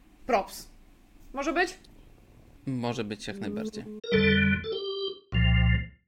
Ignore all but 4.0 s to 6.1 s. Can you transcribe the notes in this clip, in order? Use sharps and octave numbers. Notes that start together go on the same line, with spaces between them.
A#4
F2 D3 G3 A4
A4
G4
C2 A#2 F3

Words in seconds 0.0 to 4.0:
Props. Może być? Może być jak najbardziej.